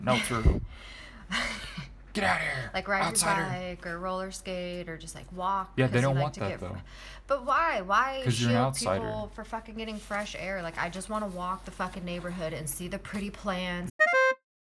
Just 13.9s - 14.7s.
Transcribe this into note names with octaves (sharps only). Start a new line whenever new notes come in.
D#5
F5
C5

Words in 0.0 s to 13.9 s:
No through. Get out of here. like ride outsider. your bike or roller skate or just like walk. Yeah, they don't like want to that, get- though. But why? Why 'Cause you're an shield people for fucking getting fresh air? Like I just want to walk the fucking neighborhood and see the pretty plants.